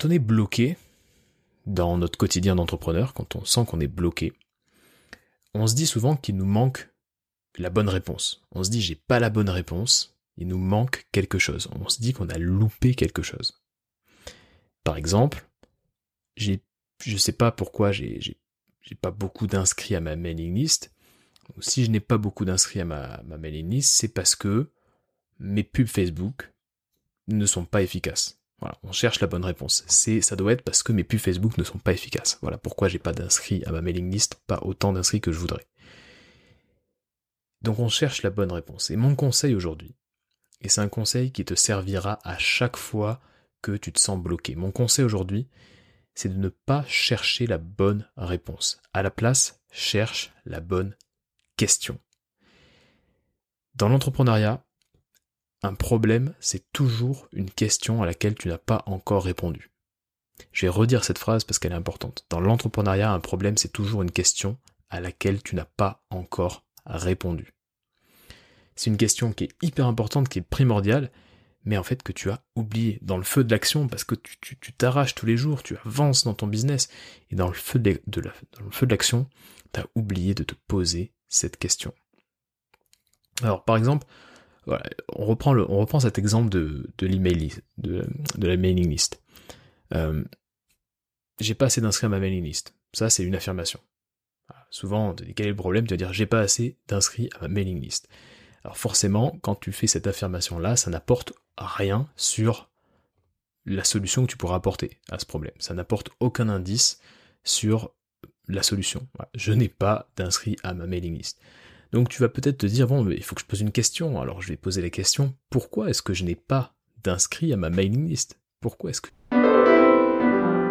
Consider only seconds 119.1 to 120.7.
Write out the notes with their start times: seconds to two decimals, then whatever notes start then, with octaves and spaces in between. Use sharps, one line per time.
119.32 B3 D4
119.43 A4 C5
119.54 G4 B4
119.66 E4 G4
119.76 C4 E4
120.20 B3 D4
120.31 G3
120.42 F3
120.53 G3